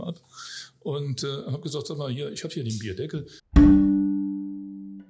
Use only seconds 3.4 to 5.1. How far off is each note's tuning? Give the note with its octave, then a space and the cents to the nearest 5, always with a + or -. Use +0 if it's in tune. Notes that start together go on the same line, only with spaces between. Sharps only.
G3 +0 D4 +0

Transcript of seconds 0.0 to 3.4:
ab. Und äh, habe gesagt, sag mal, hier, ich habe hier den Bierdeckel.